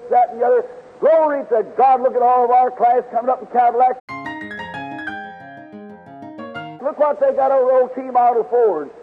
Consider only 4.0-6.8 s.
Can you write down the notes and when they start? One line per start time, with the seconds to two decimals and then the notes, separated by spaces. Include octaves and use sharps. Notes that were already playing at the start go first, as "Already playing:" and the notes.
4.09 C#3 C6 C7
4.25 D#4 A#5 A#6
4.41 G#3 A#6
4.51 G#6
4.57 F2 A#5 A#6
4.74 C#3 G#5 G#6
4.91 D#4
4.98 G#6
5.07 G#3 G5 G6
5.24 F2
5.40 C#3
5.57 D#4
5.72 G#3
5.89 F2
6.06 C#3
6.22 D#4
6.38 A#3 C#5 C#6
6.54 D#3 F5 F6